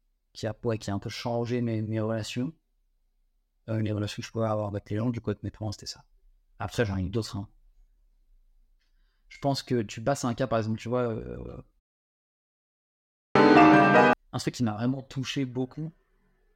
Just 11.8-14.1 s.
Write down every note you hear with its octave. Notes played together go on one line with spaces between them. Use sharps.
D3 G#3 B3 D#4 G4 A4
D#2 D#4 F#4 F5 D6 E7
C#3 G3 G6
B3 A#4 D#5 F#5 G#5 B5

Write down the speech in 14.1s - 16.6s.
un truc qui m'a vraiment touché beaucoup,